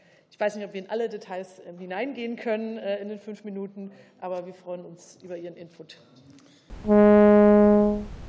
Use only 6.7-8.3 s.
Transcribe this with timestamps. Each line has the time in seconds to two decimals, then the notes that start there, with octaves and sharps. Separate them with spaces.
6.87 G#3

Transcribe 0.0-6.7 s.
Ich weiß nicht, ob wir in alle Details ähm, hineingehen können äh, in den fünf Minuten, aber wir freuen uns über Ihren Input.